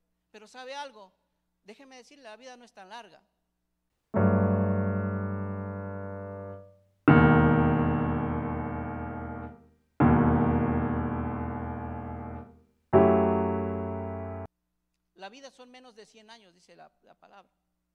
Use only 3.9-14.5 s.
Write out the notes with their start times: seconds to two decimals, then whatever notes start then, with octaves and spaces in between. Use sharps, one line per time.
4.14 G2 F#3 A3
7.08 E1 D#2 D#3
10.00 E1 D#2 D#3
12.93 F#2 F#3 A3 E4 G4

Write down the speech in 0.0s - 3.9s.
Pero ¿sabe algo? Déjeme decirle, la vida no es tan larga.